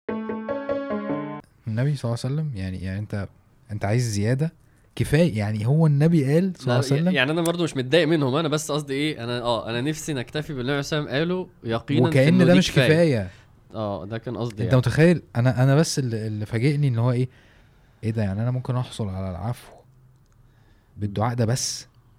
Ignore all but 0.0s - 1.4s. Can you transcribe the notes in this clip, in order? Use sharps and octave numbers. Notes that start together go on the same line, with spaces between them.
A3
A3
C#4
C#4
G#3
D3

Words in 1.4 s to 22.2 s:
النبي صلى الله عليه وسلم؟ يعني يعني أنت أنت عايز زيادة؟ كفاية يعني هو النبي قال صلى الله عليه وسلم يعني أنا برضو مش متضايق منهم أنا بس قصدي إيه أنا آه أنا نفسي نكتفي بالنبي عليه قاله يقينا وكأن ده مش كفاية. آه ده كان قصدي أنت يعني. متخيل؟ أنا أنا بس اللي, فاجئني إن هو إيه إيه ده؟ يعني أنا ممكن أحصل على العفو بالدعاء ده بس؟